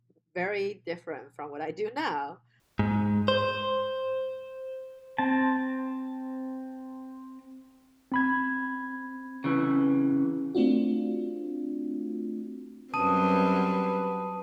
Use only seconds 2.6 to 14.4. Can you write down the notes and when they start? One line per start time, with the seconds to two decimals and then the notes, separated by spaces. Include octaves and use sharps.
2.79 G#2
3.28 C5
5.18 C4 A5
8.12 C4 B5 G#6
9.44 C#3 E3
10.55 A3 C4 D4 F4 F#4
12.94 F#2 G3 C4 B4 A5 D#6 D#7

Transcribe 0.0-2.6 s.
very different from what I do now.